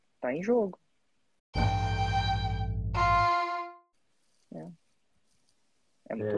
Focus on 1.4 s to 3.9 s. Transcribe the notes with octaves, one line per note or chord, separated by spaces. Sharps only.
A1 G2 A3 G5
F4